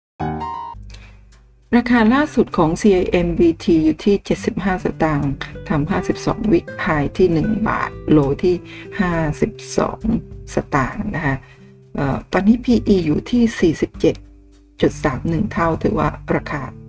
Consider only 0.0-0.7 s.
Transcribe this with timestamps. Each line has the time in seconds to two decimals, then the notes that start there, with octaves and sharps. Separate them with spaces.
0.20 D#2 F#5 G#5
0.40 A#5 C6
0.54 B5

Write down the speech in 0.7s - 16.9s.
ราคาล่าสุดของ CIMBT อยู่ที่ 75 สตางค์ ทำ52 วิกไฮที่ 1 บาท โลที่ 52 สตางค์นะคะ ตอนนี้ PE อยู่ที่ 47.31 เท่า ถือว่าราคา